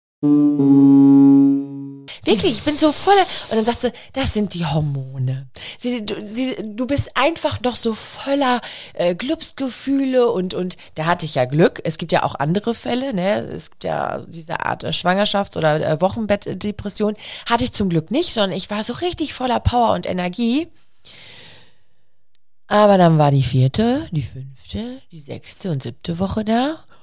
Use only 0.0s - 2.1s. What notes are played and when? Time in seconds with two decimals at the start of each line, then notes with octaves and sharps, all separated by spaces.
0.23 D3
0.59 C#3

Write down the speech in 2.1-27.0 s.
Wirklich, ich bin so voller. Und dann sagt sie, das sind die Hormone. Sie, du, sie, du bist einfach noch so voller äh, Glücksgefühle und, und da hatte ich ja Glück. Es gibt ja auch andere Fälle, ne? Es gibt ja diese Art äh, Schwangerschafts- oder äh, Wochenbettdepression. Hatte ich zum Glück nicht, sondern ich war so richtig voller Power und Energie. Aber dann war die vierte, die fünfte, die sechste und siebte Woche da